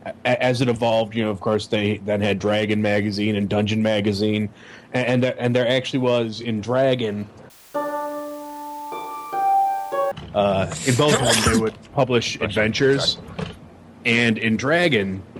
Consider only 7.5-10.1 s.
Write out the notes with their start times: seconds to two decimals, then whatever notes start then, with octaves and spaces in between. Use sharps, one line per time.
7.74 D4
8.92 D6
9.33 G5
9.92 C#5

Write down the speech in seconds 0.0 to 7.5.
as it evolved you know of course they then had dragon magazine and dungeon magazine and and there, and there actually was in dragon